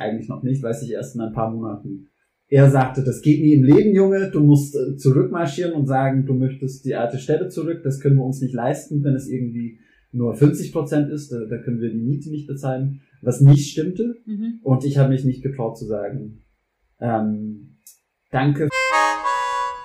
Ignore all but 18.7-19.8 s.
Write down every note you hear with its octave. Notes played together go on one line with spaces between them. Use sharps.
C5
D#4 G#4 C#5
B4 C#5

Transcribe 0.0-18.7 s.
eigentlich noch nicht, weiß ich erst in ein paar Monaten. Er sagte, das geht nie im Leben, Junge, du musst äh, zurückmarschieren und sagen, du möchtest die alte Stelle zurück, das können wir uns nicht leisten, wenn es irgendwie nur 50 Prozent ist, da, da können wir die Miete nicht bezahlen, was nicht stimmte. Mhm. Und ich habe mich nicht getraut zu sagen, ähm, danke